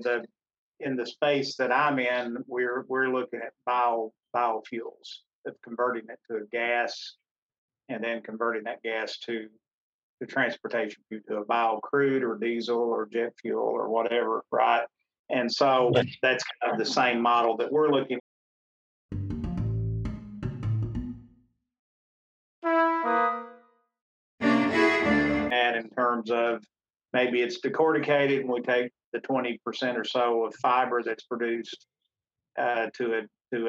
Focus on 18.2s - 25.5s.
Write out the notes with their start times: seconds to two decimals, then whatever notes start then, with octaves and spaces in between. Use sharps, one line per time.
19.12 G2
19.30 D#2
19.44 F3
19.57 A1
20.05 G#3
20.43 B2
20.63 A2
20.82 F4
20.95 B3
22.64 E4
23.03 A#3 B4 D#6
24.42 C3 A#3 C#4 D4
24.72 E4 F#4 G#4 A4 E5
25.04 D2 A#3 D4